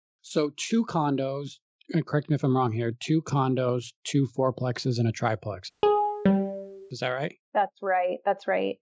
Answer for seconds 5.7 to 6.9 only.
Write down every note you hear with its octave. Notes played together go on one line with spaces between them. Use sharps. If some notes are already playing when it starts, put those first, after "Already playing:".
G#4
G3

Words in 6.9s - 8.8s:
Is that right? That's right. That's right.